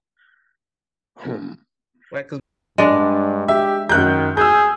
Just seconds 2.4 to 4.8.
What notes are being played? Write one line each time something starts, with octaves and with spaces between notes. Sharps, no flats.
G2 G#3 D4
G4 E5
F#2 D#3 F#6 G6
G#4 E6 G6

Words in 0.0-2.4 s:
Hmm. Like, because